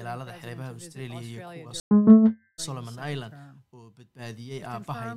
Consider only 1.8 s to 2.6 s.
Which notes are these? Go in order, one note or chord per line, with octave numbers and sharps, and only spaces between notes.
G#3
A3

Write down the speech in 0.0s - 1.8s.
ilaalada xeebaha australia iyo kuwa